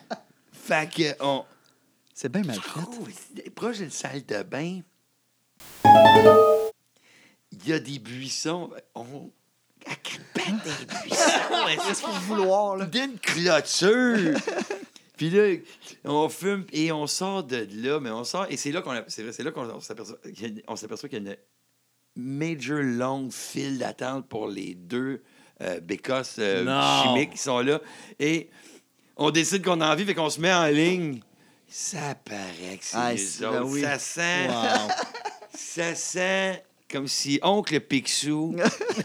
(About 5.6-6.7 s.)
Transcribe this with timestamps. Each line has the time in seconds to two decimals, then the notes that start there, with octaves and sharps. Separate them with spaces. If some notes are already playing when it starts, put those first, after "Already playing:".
5.85 G#5
5.95 E5
6.05 A5
6.15 A4
6.25 D#5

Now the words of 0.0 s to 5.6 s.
Fait que, on. c'est bien mal fait. proche d'une salle de bain,